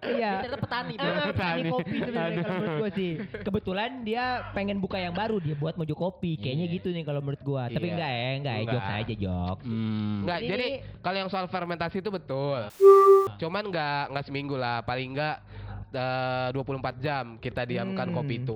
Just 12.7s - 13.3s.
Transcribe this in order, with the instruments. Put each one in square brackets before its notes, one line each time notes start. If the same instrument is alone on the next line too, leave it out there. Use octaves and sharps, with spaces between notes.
[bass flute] G4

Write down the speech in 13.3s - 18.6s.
Cuman enggak enggak seminggu lah, paling enggak eh, 24 jam kita diamkan Hmm, kopi itu.